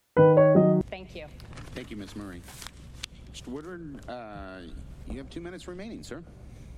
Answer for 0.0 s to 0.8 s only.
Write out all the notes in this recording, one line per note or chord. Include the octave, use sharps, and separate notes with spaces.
D#3 B4
C#5
F#3 D#5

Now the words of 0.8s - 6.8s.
Thank you. Thank you, Ms. Murray. Mr. Woodward, uh, you have two minutes remaining, sir.